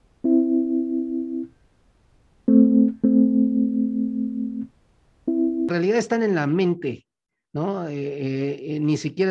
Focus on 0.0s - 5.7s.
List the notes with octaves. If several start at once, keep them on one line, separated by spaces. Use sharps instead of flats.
C4 E4
A3 C4
A3 C4
C4 E4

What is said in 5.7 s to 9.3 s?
realidad están en la mente, ¿no? ni siquiera